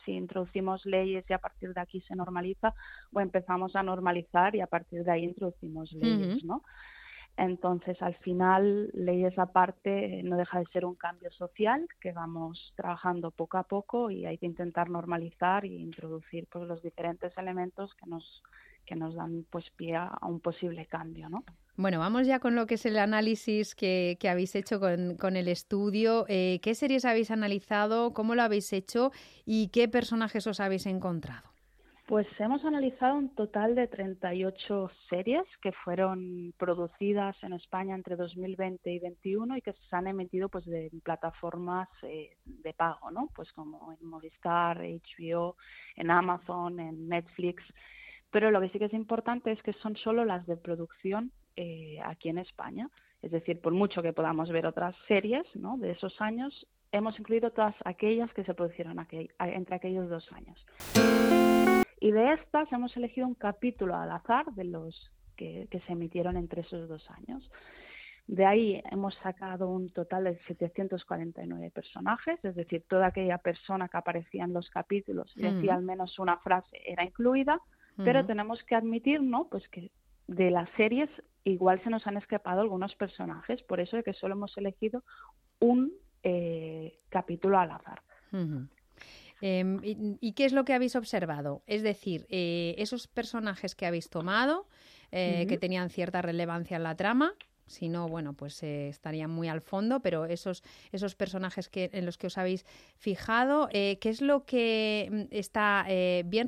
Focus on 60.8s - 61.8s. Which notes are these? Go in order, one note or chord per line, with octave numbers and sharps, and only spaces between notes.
F3 A3 A#3 C4
F4
F#4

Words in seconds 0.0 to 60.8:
si introducimos leyes y a partir de aquí se normaliza, o empezamos a normalizar y a partir de ahí introducimos leyes, ¿no? Entonces, al final, leyes aparte, no deja de ser un cambio social que vamos trabajando poco a poco y hay que intentar normalizar e introducir pues, los diferentes elementos que nos, que nos dan pues, pie a un posible cambio. ¿no? Bueno, vamos ya con lo que es el análisis que, que habéis hecho con, con el estudio. Eh, ¿Qué series habéis analizado? ¿Cómo lo habéis hecho? ¿Y qué personajes os habéis encontrado? Pues hemos analizado un total de 38 series que fueron producidas en España entre 2020 y 2021 y que se han emitido pues de plataformas eh, de pago, ¿no? Pues como en Movistar, HBO, en Amazon, en Netflix. Pero lo que sí que es importante es que son solo las de producción eh, aquí en España. Es decir, por mucho que podamos ver otras series ¿no? de esos años, hemos incluido todas aquellas que se produjeron entre aquellos dos años.